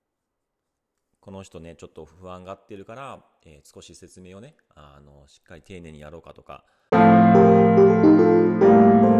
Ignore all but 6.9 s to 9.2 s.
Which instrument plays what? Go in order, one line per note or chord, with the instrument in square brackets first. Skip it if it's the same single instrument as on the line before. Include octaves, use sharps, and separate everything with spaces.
[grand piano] A2 F3 C4 [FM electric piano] A4 C5
[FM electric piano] G4 A#4
G4
A4
D#4 G4
F4 A4
[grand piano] A2 G3 A#3 [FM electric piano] G4 A#4
[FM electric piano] A4 C5